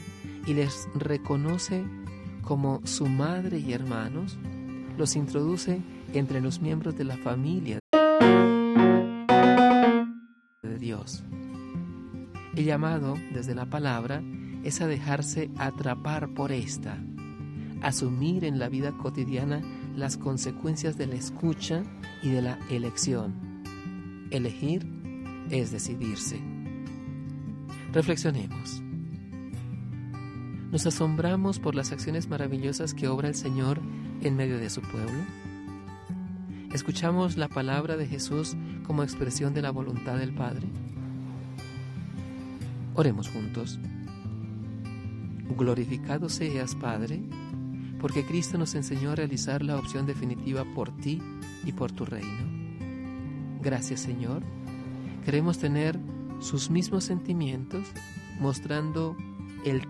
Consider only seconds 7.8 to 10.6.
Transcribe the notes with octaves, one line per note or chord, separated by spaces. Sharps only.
D#4
A#2 F#3 A#3
A#2 F#3
B2 F#3 B3
B3
B3
B3
A#3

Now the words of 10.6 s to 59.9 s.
de Dios. El llamado desde la palabra es a dejarse atrapar por esta, asumir en la vida cotidiana las consecuencias de la escucha y de la elección. Elegir es decidirse. Reflexionemos. ¿Nos asombramos por las acciones maravillosas que obra el Señor en medio de su pueblo? ¿Escuchamos la palabra de Jesús como expresión de la voluntad del Padre? Oremos juntos. Glorificado seas, Padre, porque Cristo nos enseñó a realizar la opción definitiva por ti y por tu reino. Gracias, Señor. Queremos tener sus mismos sentimientos, mostrando el